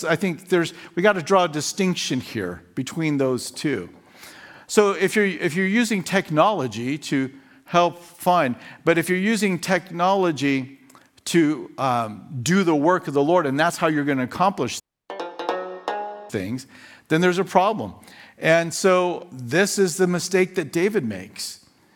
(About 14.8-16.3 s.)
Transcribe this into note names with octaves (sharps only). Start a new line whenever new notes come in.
G3
F3
F3
F#3
G#3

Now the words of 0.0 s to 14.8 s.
I think there's we got to draw a distinction here between those two. So if you're if you're using technology to help find, but if you're using technology to um, do the work of the Lord, and that's how you're going to accomplish